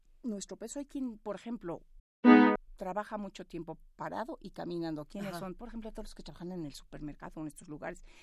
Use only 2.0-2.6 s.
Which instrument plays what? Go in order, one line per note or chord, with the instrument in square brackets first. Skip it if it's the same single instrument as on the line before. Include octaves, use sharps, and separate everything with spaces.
[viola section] G#3 B3 D#4